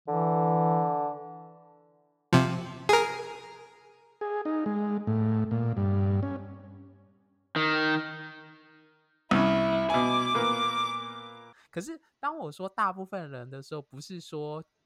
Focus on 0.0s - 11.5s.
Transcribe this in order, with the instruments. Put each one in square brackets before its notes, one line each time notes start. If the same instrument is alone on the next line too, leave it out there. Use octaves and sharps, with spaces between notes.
[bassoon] D3 [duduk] E3
[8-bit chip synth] C3 F3
G#4 A#4
[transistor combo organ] G#4
D#4
G#3
A2
A#2
G2
C#4
[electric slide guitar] D#3
[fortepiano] C2 C#4 [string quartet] E4
[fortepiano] B2 G#5 [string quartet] D6
[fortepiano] A#2 A#3 B3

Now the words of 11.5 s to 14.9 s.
可是当我说大部分人的时候，不是说